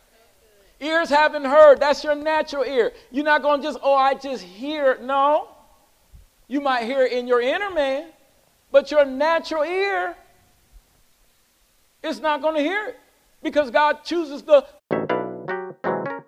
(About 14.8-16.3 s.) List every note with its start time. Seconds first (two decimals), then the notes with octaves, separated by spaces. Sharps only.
14.91 A1 D2 D#4 C#5 E5
15.09 B1 D4 E4 B4 F5
15.48 F#3 F#4 G4
15.84 C3 E3 F#3 G#3 C4
16.06 C#4 A#4